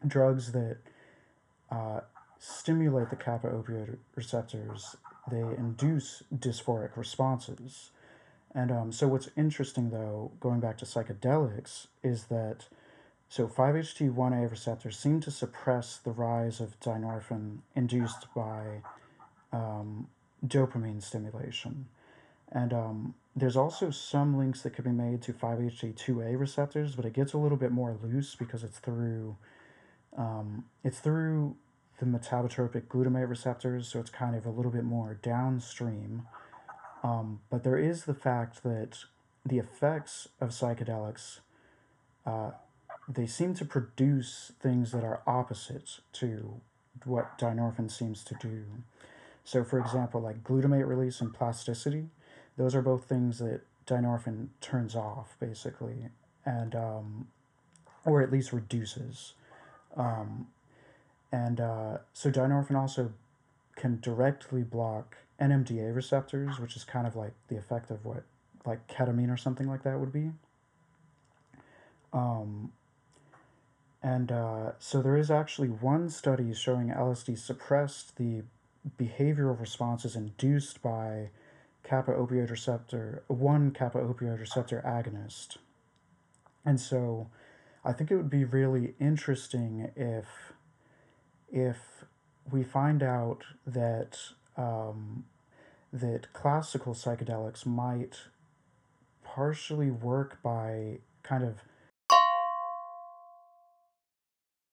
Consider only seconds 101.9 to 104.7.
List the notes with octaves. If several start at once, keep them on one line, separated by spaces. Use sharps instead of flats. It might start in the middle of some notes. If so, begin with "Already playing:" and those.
F5 C6 C#6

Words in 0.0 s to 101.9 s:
drugs that uh, stimulate the kappa opioid receptors, they induce dysphoric responses. And um, so, what's interesting though, going back to psychedelics, is that so 5-HT1A receptors seem to suppress the rise of dynorphin induced by um, dopamine stimulation. And um, there's also some links that could be made to 5-HT2A receptors, but it gets a little bit more loose because it's through um, it's through the metabotropic glutamate receptors, so it's kind of a little bit more downstream. Um, but there is the fact that the effects of psychedelics uh, they seem to produce things that are opposite to what dynorphin seems to do. So, for example, like glutamate release and plasticity, those are both things that dynorphin turns off, basically, and um, or at least reduces. Um, and uh, so, dynorphin also can directly block NMDA receptors, which is kind of like the effect of what like ketamine or something like that would be. Um, and uh, so there is actually one study showing LSD suppressed the behavioral responses induced by kappa opioid receptor, one kappa opioid receptor agonist. And so I think it would be really interesting if if we find out that um, that classical psychedelics might partially work by kind of